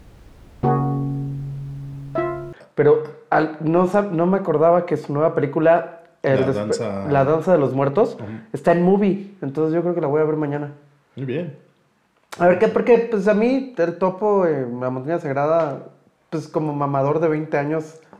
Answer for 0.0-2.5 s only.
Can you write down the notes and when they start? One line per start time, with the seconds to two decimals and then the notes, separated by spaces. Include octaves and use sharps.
0.63 C#3 A#3 F#4 G#4
2.15 F4 E5